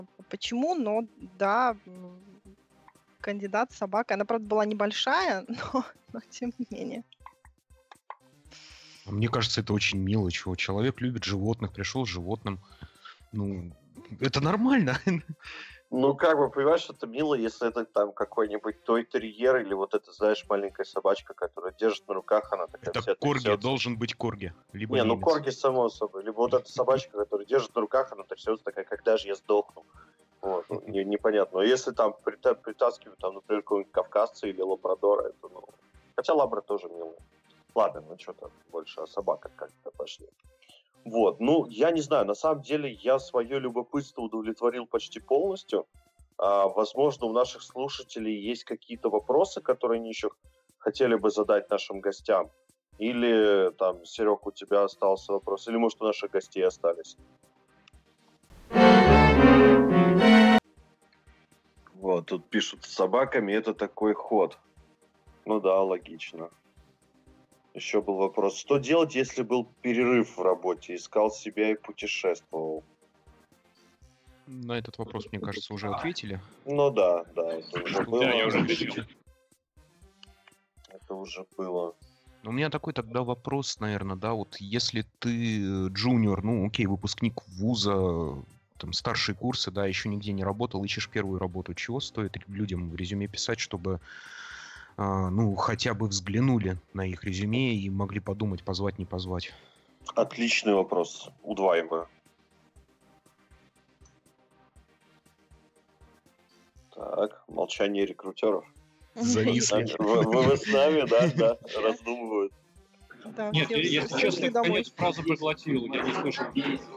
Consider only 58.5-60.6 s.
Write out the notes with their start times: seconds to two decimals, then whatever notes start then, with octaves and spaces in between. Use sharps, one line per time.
58.73 F3 G3 A#3 F#4 A4 C5
59.06 D2 D3 D#3 A4 C5
59.36 C#3 A3 B3 C4
59.88 F3 F#3
60.20 A3 C4 A#4 E5 F#5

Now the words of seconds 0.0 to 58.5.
почему, но да, кандидат собака. Она, правда, была небольшая, но, но тем не менее. Мне кажется, это очень мило, чего человек любит животных, пришел с животным. Ну, это нормально. Ну, как бы, понимаешь, это мило, если это там какой-нибудь той терьер или вот это, знаешь, маленькая собачка, которая держит на руках, она такая Это корги, трясется. должен быть корги. Либо Не, ну, немец. ну корги само собой. Либо вот эта собачка, которая держит на руках, она трясется такая, когда же я сдохну. Вот, ну, не, непонятно. Но если там притаскивают, там, например, какого-нибудь кавказца или лабрадора, это, ну... Хотя лабра тоже милый. Ладно, ну что-то больше о собаках как-то пошли. Вот, ну, я не знаю, на самом деле я свое любопытство удовлетворил почти полностью. А, возможно, у наших слушателей есть какие-то вопросы, которые они еще хотели бы задать нашим гостям. Или там, Серег, у тебя остался вопрос, или может у наших гостей остались.